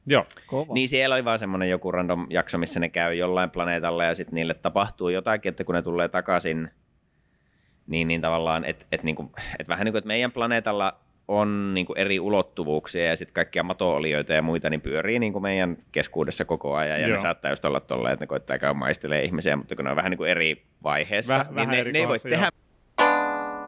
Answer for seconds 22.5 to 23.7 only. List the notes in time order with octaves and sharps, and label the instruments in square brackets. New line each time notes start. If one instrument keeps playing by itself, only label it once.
[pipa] C#3 G#3 B3 D4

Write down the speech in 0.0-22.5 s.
Joo. Kova. Niin siellä oli vaan semmoinen joku random jakso, missä ne käy jollain planeetalla ja sitten niille tapahtuu jotakin, että kun ne tulee takaisin, niin, niin tavallaan, että et niinku, et vähän niin kuin, että meidän planeetalla on niin kuin eri ulottuvuuksia ja sitten kaikkia mato-olioita ja muita, niin pyörii niin kuin meidän keskuudessa koko ajan. Ja Joo. ne saattaa just olla tolleen, että ne koittaa käydä maistelee ihmisiä, mutta kun ne on vähän niin kuin eri vaiheessa, Väh- niin ne, eri ne ei voi kohdassa, tehdä joo.